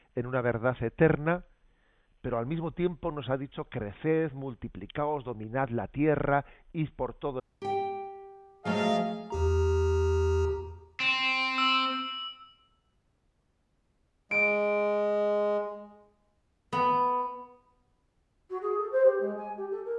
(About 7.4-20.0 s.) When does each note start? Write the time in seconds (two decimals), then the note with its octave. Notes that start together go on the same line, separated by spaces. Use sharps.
7.62 G4 G5
8.65 F3 F#3 A3 G#4 D#5 F5
9.30 E2 G4 A#5
11.00 C4
11.58 E6
14.31 G#3 D7
16.73 B3
18.50 F#4
18.61 G#4
18.78 A4
18.92 C5
19.05 G4
19.20 G#3
19.37 G#5
19.57 G4
19.71 A4
19.85 A#4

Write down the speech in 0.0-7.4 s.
una verdad eterna pero al mismo tiempo nos ha dicho creced, multiplicaos, dominad la tierra, id por todo